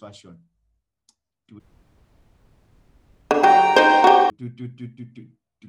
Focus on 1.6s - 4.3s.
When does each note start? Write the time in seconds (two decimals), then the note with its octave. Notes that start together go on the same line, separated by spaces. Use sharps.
3.31 D3
3.43 F#3 G4 G5 A#5
3.76 D#4 C5
4.04 F#4 G4